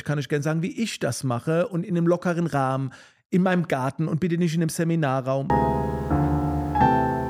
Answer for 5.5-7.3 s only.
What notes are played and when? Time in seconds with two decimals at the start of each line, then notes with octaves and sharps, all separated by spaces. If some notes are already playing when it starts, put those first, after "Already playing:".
Already playing: D2 C3 E3 G#3 G#5 A#5
6.10 D#2 D3 F3
6.75 G#5
6.80 C3 E3 A3 G5 A5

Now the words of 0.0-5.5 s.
kann euch gerne sagen, wie ich das mache und in einem lockeren Rahmen in meinem Garten und bitte nicht in einem Seminarraum.